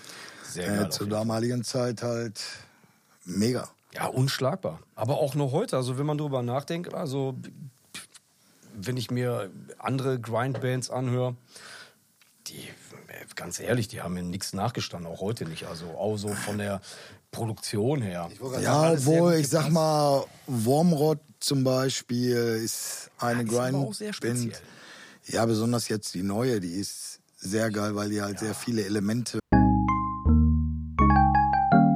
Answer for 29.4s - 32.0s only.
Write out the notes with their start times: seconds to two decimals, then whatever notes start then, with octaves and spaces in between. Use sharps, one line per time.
29.52 C2 A#2 G3 C4 D#4 G#5
29.88 C6
30.26 D#2 D#3 A#3
30.99 C#2 C#3 G#3 D#4 C#6
31.10 G#5
31.16 G5
31.35 G#5
31.53 G5
31.72 D#3 G3 A#3 C#4 F5